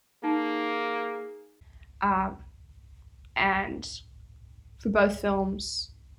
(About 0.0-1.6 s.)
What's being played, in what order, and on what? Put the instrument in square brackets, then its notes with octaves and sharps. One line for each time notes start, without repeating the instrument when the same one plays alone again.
[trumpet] A#3 [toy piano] D#4 [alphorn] G#4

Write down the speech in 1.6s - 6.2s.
Um, and for both films,